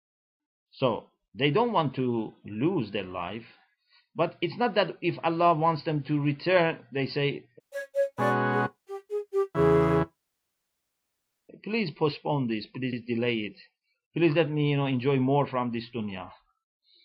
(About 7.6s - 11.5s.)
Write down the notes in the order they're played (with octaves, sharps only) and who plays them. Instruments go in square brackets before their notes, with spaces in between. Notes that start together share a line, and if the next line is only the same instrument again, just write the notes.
[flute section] C#5
C#5
[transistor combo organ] B2 G#3 C#4 F#4 [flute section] D5
[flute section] G#4
G4
G#4
G4
[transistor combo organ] E2 C#3 E3 [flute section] G#4